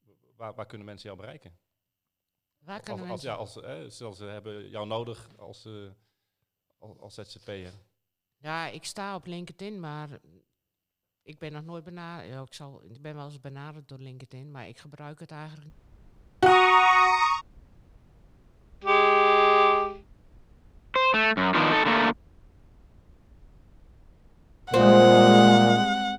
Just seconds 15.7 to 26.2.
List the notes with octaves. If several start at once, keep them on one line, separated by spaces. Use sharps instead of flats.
F#4 F#5 A#5 C#6 D#6
G#3 G4
C5
A3
F#2
D#3 F3 B3 D4 D#4 F4
D#4 A4
D3 A3 A#3
A#2 G3 G#3 C4 F#5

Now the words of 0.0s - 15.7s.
waar, waar kunnen mensen jou bereiken? Waar Als, kunnen als, mensen... ja, als, eh, stel ze hebben jou nodig als, eh als, als ZZP'er. Ja, ik sta op LinkedIn, maar ik ben nog nooit benaderd. Ja, ik, zal, ik ben wel eens benaderd door LinkedIn, maar ik gebruik het eigenlijk